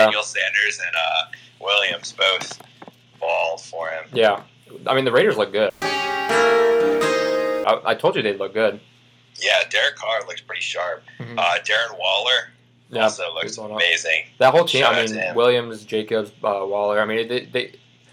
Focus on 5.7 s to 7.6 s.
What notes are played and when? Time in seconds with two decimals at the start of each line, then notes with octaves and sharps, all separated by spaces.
5.82 G#3 C#4 G4
6.29 A3 A#3 E4 A#4
6.80 G2
7.01 D#4 G#4 C5 D#5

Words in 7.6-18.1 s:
I, I told you they'd look good. Yeah, Derek Carr looks pretty sharp. Mhm. Uh, Darren Waller Yeah, also looks going up. amazing. that whole team. shout I mean. Williams, Jacobs, uh, Waller. I mean they, they